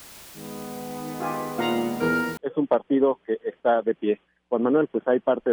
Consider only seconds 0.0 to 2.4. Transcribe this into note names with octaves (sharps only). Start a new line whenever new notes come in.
D#3 G#3 B3
F4 G4 G#5
A#2 F5 F#5 A#5
E2 A#4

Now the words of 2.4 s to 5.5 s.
es un partido que está de pie. Juan Manuel, pues hay parte